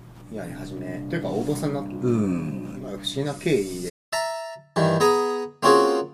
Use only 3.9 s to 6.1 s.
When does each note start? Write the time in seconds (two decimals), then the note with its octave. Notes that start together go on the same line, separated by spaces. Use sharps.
4.13 E5 A5 A#5
4.76 G2 D#3 E3
5.00 B3 G#4 A#5 D#6
5.63 A#3 C4 C#4 F4 F#4 G#4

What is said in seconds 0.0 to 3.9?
やり始めというか応募さんになうん。まあ、不思議な経緯で。